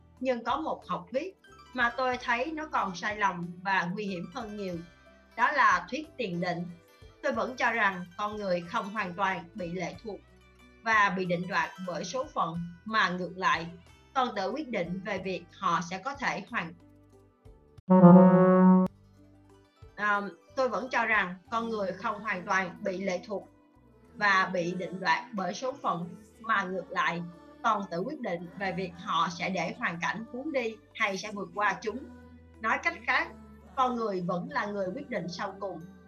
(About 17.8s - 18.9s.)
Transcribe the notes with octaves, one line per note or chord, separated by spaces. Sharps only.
F#3
F3
F#3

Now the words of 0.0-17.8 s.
nhưng có một học thuyết mà tôi thấy nó còn sai lầm và nguy hiểm hơn nhiều. Đó là thuyết tiền định. Tôi vẫn cho rằng con người không hoàn toàn bị lệ thuộc và bị định đoạt bởi số phận mà ngược lại con tự quyết định về việc họ sẽ có thể hoàn